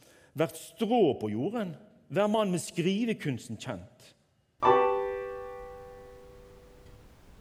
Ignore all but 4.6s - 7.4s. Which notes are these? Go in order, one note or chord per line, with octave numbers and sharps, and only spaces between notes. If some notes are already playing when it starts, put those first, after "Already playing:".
G4 B4 A5 B5 C#6 D6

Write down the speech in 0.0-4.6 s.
verdt strå på jorden, hver mann med skrivekunsten kjent.